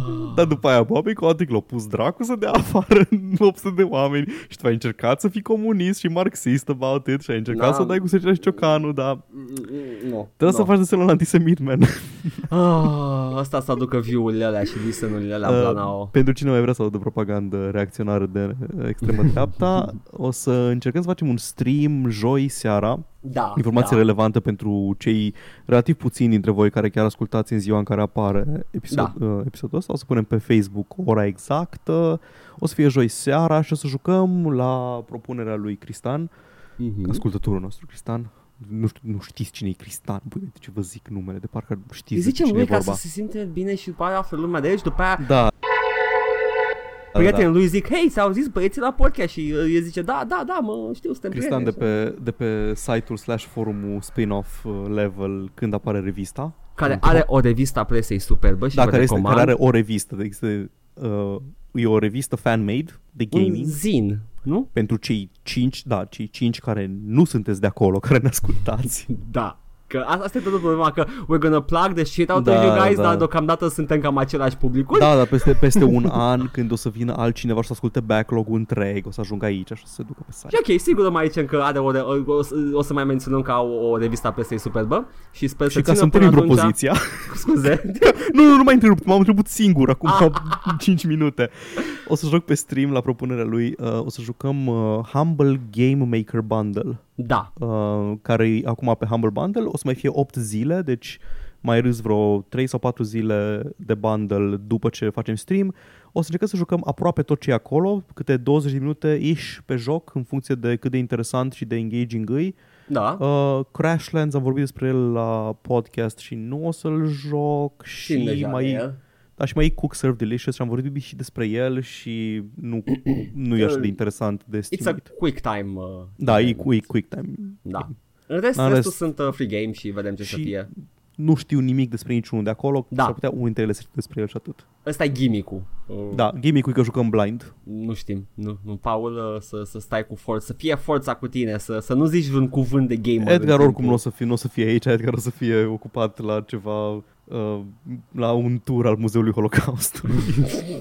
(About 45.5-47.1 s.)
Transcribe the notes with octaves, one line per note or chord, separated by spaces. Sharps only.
A4 B4 C5 F#5 A5 B5